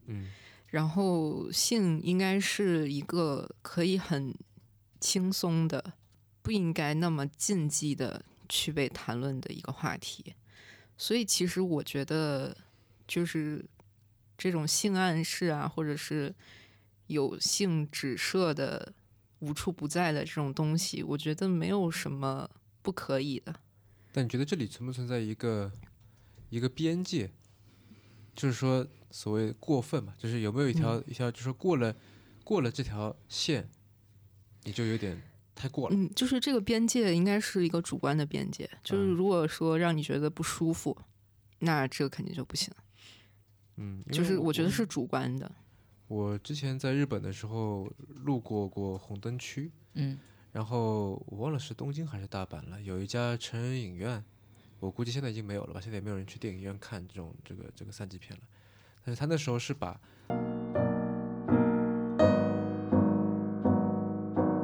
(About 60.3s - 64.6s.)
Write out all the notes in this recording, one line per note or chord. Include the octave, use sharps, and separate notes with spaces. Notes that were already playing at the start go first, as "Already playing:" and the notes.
Already playing: B1 B2 A#3 F5
B1 B2 A#3 D5
B1 B2 A#3
G#1 G#2 F#3 B3 D#5
G#1 G#2 F#3 B3
G#1 G#2 F#3 B3
G#1 G#2 F#3 B3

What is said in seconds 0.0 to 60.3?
嗯然后性应该是一个可以很轻松的，不应该那么禁忌的去被谈论的一个话题。所以其实我觉得，就是这种性暗示啊，或者是有性指涉的无处不在的这种东西，我觉得没有什么不可以的。但你觉得这里存不存在一个一个边界？就是说，所谓过分嘛，就是有没有一条、一条，就是过了过了这条线，你就有点太过了。嗯，就是这个边界应该是一个主观的边界，就是嗯如果说让你觉得不舒服，那这个肯定就不行。嗯，就是我觉得是主观的。我之前在日本的时候路过过红灯区，嗯然后我忘了是东京还是大阪了，有一家成人影院，我估计现在已经没有了吧，现在也没有人去电影院看这种这个这个三级片了。但是他那时候是把